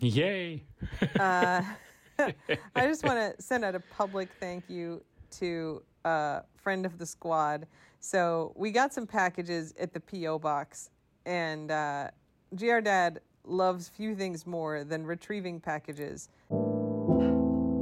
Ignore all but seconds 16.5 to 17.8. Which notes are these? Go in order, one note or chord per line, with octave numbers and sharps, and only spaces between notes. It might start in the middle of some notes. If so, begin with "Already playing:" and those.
Already playing: A2 E3 G3 A#3 D4
E2 E3 A3 C4